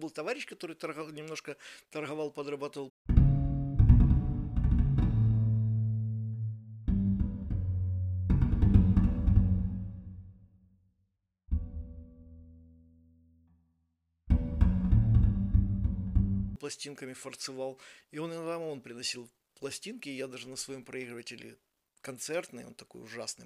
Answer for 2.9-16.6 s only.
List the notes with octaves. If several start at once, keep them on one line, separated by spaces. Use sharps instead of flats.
B2
C#3
A2
B2
C#3
D3
D3
C#3
B2
C#3
G2
A2
G2
E2
F#2
C#3
B2
A2
G2
F#2
F#2
E2
G2
F#2
E2
E2
F#2
G2
A2
F#2
G2
G2
F#2
G2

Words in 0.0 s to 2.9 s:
был товарищ, который торговал, немножко торговал, подрабатывал